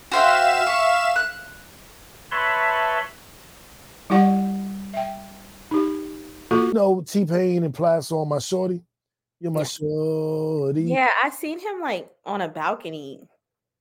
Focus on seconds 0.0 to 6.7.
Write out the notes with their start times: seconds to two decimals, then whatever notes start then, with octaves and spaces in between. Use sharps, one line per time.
0.11 F#4 C5 E5 F5 G5 E7
0.67 C#6
1.16 F#6
2.31 B4 C#5 E5 A5 B5 C6
4.10 G3 E4 G4 D5 F#5
4.94 E5 G5
5.71 D#4 G4
6.51 A#3 F4 F#4 A4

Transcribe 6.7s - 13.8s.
know, T-Pain and Plaid on My Shorty. You're my shorty. Yeah, I seen him like on a balcony